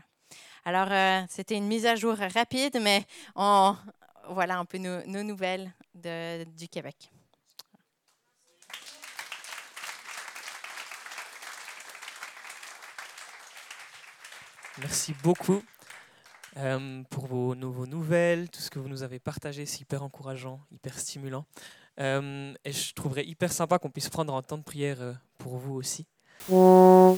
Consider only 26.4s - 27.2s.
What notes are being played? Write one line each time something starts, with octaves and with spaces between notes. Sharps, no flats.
F#3